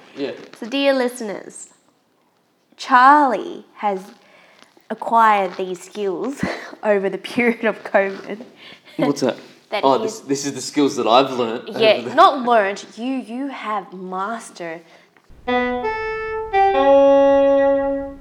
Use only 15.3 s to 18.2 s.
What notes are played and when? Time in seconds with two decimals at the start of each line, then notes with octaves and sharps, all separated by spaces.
15.48 B3
15.83 A4
16.53 G4
16.74 C#4